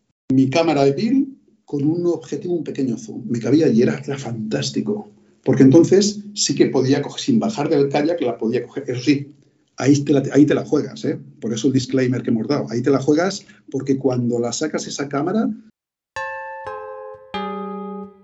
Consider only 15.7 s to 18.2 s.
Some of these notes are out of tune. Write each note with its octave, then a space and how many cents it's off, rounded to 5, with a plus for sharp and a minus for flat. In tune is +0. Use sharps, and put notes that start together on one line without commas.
C5 +40 A5 +0
A4 -40 C5 +0 G#5 +0
G3 -25 G#4 +0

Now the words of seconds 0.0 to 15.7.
mi cámara de Bill con un objetivo, un pequeño zoom. Me cabía y era, era fantástico. Porque entonces sí que podía coger, sin bajar del kayak, la podía coger. Eso sí, ahí te la, ahí te la juegas, ¿eh? Por eso el disclaimer que hemos dado. Ahí te la juegas porque cuando la sacas esa cámara,